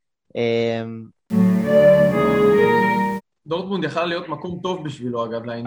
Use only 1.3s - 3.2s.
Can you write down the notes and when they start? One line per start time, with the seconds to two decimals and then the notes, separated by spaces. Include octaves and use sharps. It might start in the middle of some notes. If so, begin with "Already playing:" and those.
Already playing: A2 F#3 A3
1.65 D2 D3 F#3 D5
2.11 D#2 C#3 E3 G#3 G#4
2.55 A#2 G3 A#4